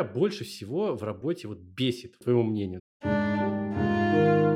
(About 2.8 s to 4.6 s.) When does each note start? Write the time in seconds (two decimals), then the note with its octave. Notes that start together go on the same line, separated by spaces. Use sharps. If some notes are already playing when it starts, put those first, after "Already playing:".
3.04 G#2 D4
3.40 G3
3.75 G#2 F4
4.12 D#3